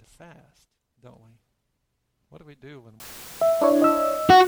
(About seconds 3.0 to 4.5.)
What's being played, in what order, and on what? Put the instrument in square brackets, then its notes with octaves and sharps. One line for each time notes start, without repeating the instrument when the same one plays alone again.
[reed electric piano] E5
[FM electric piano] D4 E4 C#5
[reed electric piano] D#5 E6
[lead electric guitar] F#4 [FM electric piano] F#5